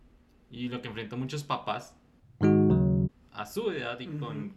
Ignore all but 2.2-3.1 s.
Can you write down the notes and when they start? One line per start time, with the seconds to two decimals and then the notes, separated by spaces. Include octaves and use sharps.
2.41 G#2 D#3 G#3 D#4 F#4
2.70 D#2 C#3 F#3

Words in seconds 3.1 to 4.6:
a su edad y con, Ujú.